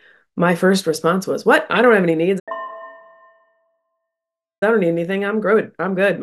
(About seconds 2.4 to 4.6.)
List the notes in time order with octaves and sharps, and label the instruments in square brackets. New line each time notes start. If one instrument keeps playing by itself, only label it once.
[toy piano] E5 C6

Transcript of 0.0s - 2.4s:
my first response was, What? I don't have any needs.